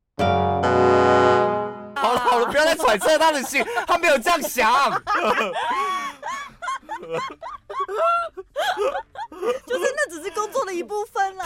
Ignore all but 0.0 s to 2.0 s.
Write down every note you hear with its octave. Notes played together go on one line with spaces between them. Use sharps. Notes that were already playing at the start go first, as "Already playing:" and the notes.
F#2 C#3 D5 F5
B2 G#3